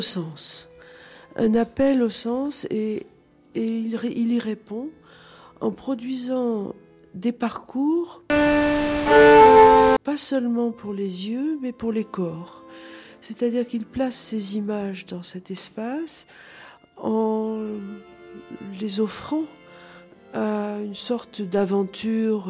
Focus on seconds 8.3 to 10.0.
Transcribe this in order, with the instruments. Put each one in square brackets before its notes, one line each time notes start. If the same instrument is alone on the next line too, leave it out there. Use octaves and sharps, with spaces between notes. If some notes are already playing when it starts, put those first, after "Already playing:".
Already playing: [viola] D4
[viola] D4 [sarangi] A4
[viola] C4